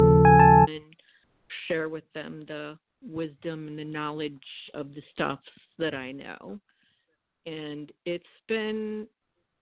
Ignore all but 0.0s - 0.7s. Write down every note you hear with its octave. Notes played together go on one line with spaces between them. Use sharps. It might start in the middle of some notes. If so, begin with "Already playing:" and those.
Already playing: D#2 C#3 F3 A4
G#5
A5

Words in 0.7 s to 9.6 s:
and share with them the wisdom and the knowledge of the stuff that I know. And it's been